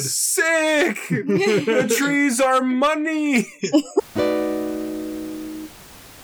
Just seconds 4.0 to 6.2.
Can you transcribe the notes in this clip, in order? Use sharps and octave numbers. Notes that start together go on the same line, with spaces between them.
A3 D#4 F#4 B4 D5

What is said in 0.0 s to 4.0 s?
is sick! the trees are money!